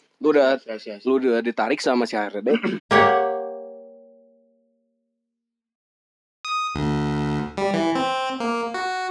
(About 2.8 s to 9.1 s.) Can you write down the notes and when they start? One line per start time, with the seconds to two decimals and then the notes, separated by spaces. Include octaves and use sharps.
2.91 A#3 G4 C#5 F#5
6.45 D#6
6.75 D2
7.57 G3
7.74 E3
7.96 C4
8.40 A#3
8.74 F#4